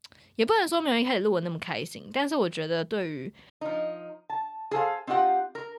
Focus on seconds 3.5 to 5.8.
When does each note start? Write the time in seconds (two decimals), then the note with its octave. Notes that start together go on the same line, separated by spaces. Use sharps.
3.61 F3 D#4
4.30 A5
4.71 G#4 A4 C5 F5
5.07 C4 D#4 F4 G4 F#5
5.55 A#4